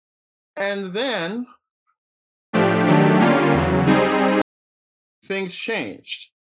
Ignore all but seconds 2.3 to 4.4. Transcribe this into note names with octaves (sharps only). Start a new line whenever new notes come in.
A2 F3 A3 D4 G4
D#3 F#3 A3 D4 G4
D3 G3 A#3 C#4 F4
E2 C#3 F#3
G3 C4 D#4 G#4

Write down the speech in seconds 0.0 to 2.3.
And then